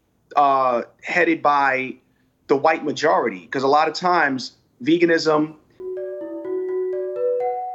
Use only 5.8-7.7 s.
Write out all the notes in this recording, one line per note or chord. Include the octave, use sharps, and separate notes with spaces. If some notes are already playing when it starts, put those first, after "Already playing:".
Already playing: F#4
D5
E4
F#4
F#4
D5
B4
F#5